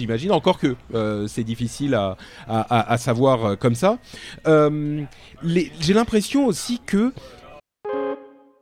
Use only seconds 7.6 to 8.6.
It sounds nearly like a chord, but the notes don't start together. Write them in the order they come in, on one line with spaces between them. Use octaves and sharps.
G#4 C5 C#4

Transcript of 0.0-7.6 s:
j'imagine. Encore que euh, c'est difficile à, à, à- à savoir euh, comme ça. Euh, les- J'ai l'impression aussi que